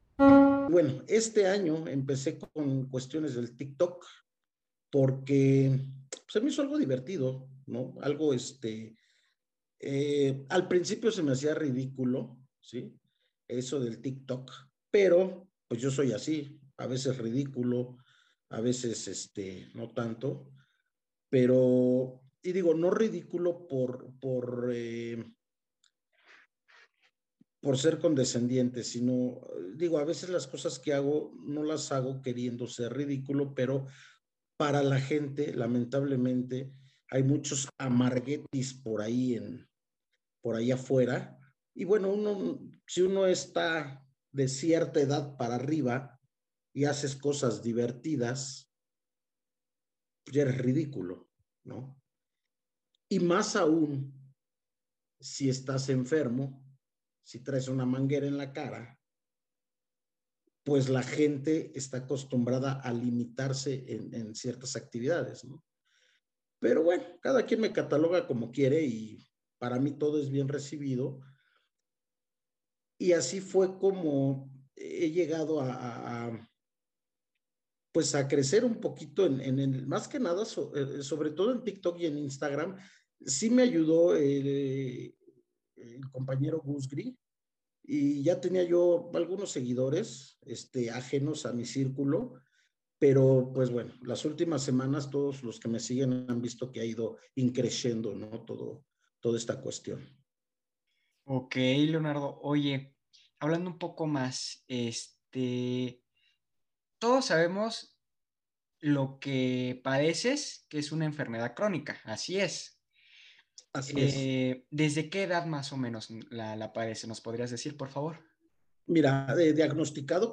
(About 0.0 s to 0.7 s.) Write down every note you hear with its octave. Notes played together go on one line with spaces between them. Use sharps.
C#4